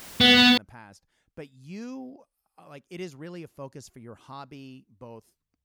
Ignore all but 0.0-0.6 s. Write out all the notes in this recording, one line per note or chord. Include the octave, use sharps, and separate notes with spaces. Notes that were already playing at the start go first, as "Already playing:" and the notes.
B3